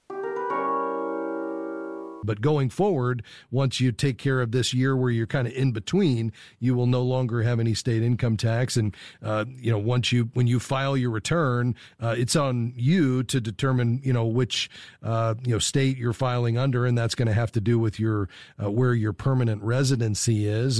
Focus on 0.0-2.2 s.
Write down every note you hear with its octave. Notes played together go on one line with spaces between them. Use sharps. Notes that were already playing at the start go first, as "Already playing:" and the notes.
G4
A#4
B4
G3 C#4 E4 A#4 C#5